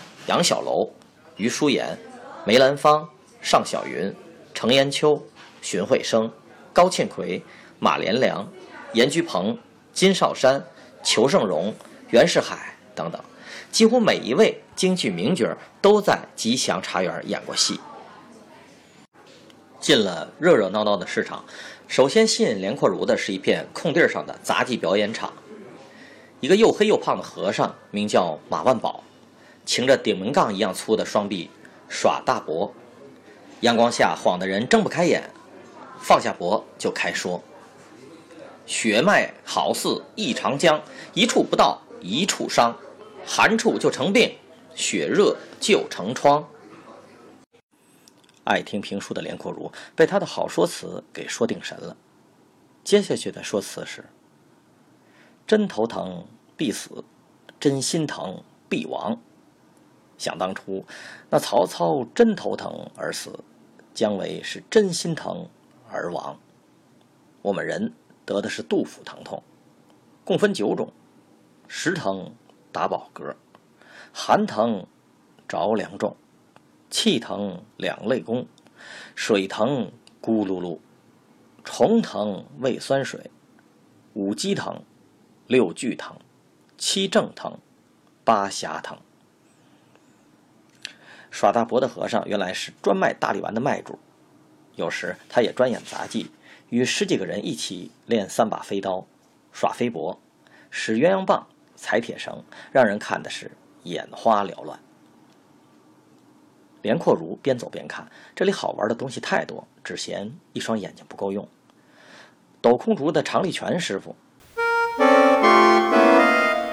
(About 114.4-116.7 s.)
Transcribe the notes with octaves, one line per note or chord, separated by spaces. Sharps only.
A#4
C4 C#4 A4 D5
A3 F4 G4 C6 C#6
A#3 B3 C#4 E4 B4 E5
D#5 F5